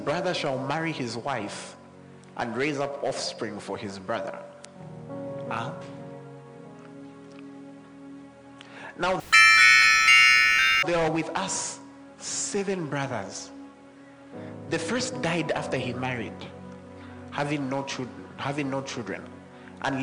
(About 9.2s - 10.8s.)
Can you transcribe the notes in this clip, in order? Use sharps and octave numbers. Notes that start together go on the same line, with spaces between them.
E6 A6 A#6 C7 D7 E7
F#6 A#6 C#7 D#7
A6 D#7
C7 C#7 F7
G6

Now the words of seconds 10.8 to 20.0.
there are with us seven brothers. The first died after he married having no children, having no children, and